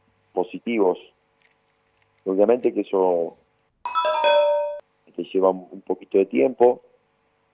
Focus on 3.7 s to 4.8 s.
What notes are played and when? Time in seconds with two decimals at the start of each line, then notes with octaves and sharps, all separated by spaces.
3.85 B5
3.95 E6
4.05 D#5
4.14 A#5
4.24 D5